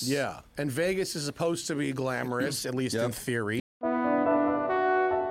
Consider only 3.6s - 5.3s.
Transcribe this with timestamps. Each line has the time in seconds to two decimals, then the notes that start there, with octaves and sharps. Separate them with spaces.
3.83 B3 E4
4.04 D4
4.26 D4 B4 E5
4.47 B4 E5
4.69 F#4
5.11 E5 A5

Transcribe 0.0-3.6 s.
Yeah, and Vegas is supposed to be glamorous, at least in theory.